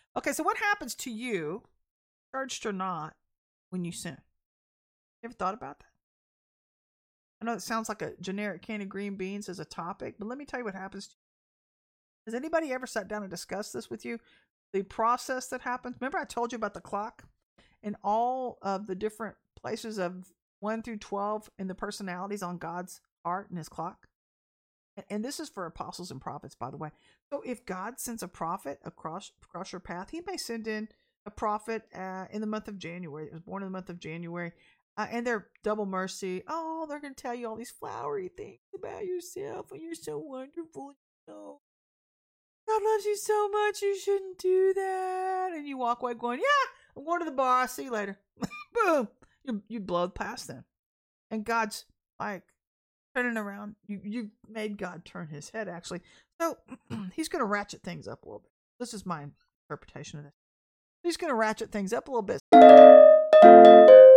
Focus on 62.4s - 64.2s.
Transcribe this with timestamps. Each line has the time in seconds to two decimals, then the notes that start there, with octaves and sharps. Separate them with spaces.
62.52 C4 D#4 A4 F5
62.62 D#5
62.69 D5
62.77 D#5
63.33 D#5
63.42 A3 C4 F4 A4 F5
63.65 D#5
63.88 C5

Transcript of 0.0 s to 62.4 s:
Okay, so what happens to you, charged or not, when you sin? You ever thought about that? I know it sounds like a generic can of green beans as a topic, but let me tell you what happens. To you. Has anybody ever sat down and discussed this with you? The process that happens. Remember, I told you about the clock and all of the different places of 1 through 12 in the personalities on God's heart and his clock? And this is for apostles and prophets, by the way. So if God sends a prophet across, across your path, he may send in a prophet uh, in the month of January. It was born in the month of January. Uh, and they're double mercy. Oh, they're going to tell you all these flowery things about yourself and you're so wonderful. You know, God loves you so much, you shouldn't do that. And you walk away going, Yeah, I'm going to the bar. I'll see you later. Boom. You, you blow past them. And God's like turning around. You, you made God turn his head, actually. So he's going to ratchet things up a little bit. This is my interpretation of this. He's going to ratchet things up a little bit.